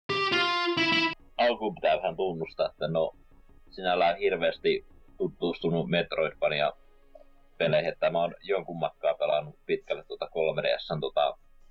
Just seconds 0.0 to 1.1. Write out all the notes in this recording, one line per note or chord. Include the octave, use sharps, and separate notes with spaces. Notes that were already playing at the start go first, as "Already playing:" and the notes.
G4
F4
E4
E4